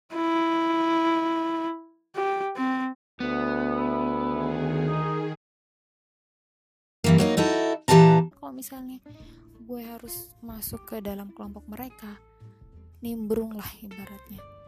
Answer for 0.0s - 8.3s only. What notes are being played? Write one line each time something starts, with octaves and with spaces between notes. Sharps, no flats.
E4
G4
C4
D2 B3
E4
D#3 G#4
D#4
G2 E3 A#3
F#3 A#3 D#4
D#4 E4 F#4 A4
A#2 E3 G4 B4 A5 A#5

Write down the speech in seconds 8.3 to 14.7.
kalau misalnya gue harus masuk ke dalam kelompok mereka nimbrung lah ibaratnya.